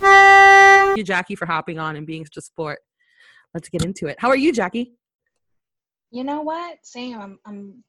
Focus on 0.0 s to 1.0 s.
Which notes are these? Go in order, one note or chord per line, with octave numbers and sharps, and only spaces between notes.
G4